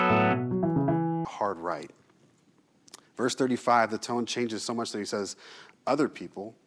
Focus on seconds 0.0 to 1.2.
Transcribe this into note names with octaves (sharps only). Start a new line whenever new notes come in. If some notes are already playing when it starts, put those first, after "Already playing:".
Already playing: F#3 B3 A4
A2
B2
F#3
E3
C#3
E3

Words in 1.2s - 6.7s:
hard right. Verse 35, the tone changes so much that he says, Other people